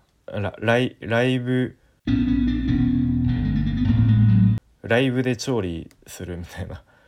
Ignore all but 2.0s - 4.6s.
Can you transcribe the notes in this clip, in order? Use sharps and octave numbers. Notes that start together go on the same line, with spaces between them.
A#1 G#2 B3 C#4
B3 C#4
C4 D4
E1 E2 B2 B3 C#4
G1 G2 D3
G#3
A3
A#3
B3
A1 A2 A#3 C4
G#3 A#3
F#3 G#3